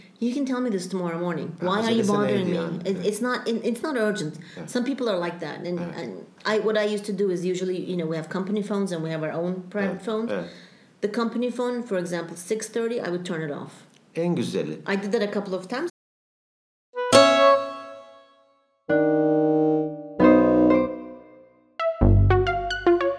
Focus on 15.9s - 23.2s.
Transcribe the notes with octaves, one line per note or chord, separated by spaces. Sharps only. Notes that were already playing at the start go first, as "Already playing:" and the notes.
B4
C#4 C#5 E5
D#3 D4
B1 B3 D#4 C5
C5 D6
E5
G1
F#4
F5
F#6
F4
C#5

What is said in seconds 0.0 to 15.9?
you can tell me this tomorrow morning. Why are you bothering me? It, it's not. It, it's not urgent. Some people are like that, and, and I what I used to do is usually, you know, we have company phones and we have our own private phones. evet. The company phone, for example, 6:30, I would turn it off. En güzeli. I did that a couple of times.